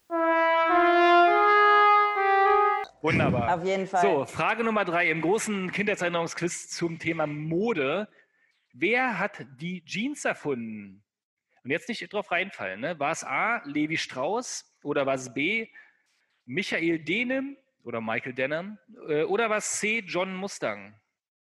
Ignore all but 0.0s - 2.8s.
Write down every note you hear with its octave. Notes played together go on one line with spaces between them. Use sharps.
E4
F4
G#4
G4
G#4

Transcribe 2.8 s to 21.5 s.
Wunderbar. Auf jeden Fall. So, Frage Nummer drei im großen Kindheitserinnerungsquiz zum Thema Mode. Wer hat die Jeans erfunden? Und jetzt nicht drauf reinfallen. Ne? War es A, Levi Strauss oder war es B, Michael Denim oder Michael Denham äh, oder war es C, John Mustang?